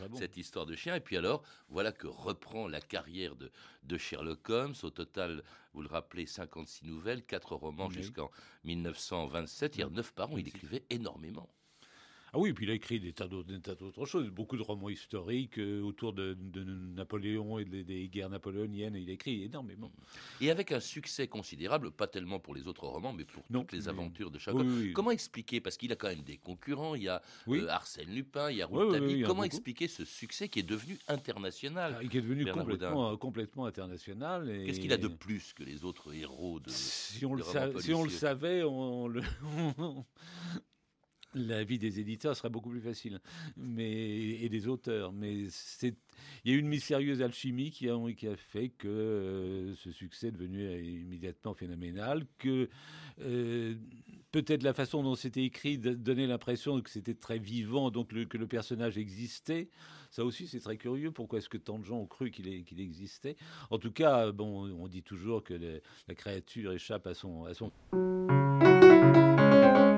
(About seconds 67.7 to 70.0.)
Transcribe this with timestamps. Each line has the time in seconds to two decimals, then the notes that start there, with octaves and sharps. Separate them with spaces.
67.93 F#3
68.29 C#3
68.61 E4
68.65 F#3 F#4
68.82 F#4
68.90 E4
69.02 C#3
69.14 E4
69.38 G#3 C#4
69.51 C#4
69.62 C4
69.75 G#3 C#4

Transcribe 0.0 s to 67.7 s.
cette histoire de chien. Et puis alors, voilà que reprend la carrière de, de Sherlock Holmes. Au total, vous le rappelez, 56 nouvelles, 4 romans jusqu'en 1927. Il y a 9 par an, il écrivait énormément. Ah oui, puis il a écrit des tas d'autres choses, beaucoup de romans historiques euh, autour de, de Napoléon et des, des guerres napoléoniennes. Il a écrit énormément. Et avec un succès considérable, pas tellement pour les autres romans, mais pour toutes les aventures de Oui, oui, oui. Comment expliquer Parce qu'il a quand même des concurrents. Il y a Oui. euh, Arsène Lupin, il y a Rouletabille. a Comment expliquer ce succès qui est devenu international Ah, qui est devenu complètement, complètement international. et- Qu'est-ce qu'il a de plus que les autres héros de si on, le sa- si on le savait, on, le- la vie des éditeurs serait beaucoup plus facile, mais et des auteurs. Mais il y a eu une mystérieuse alchimie qui a, qui a fait que euh, ce succès est devenu euh, immédiatement phénoménal, que euh, peut-être la façon dont c'était écrit donnait l'impression que c'était très vivant, donc le- que le personnage existait. Ça aussi, c'est très curieux. Pourquoi est-ce que tant de gens ont cru qu'il existait? En tout cas, bon, on dit toujours que la créature échappe à son, à son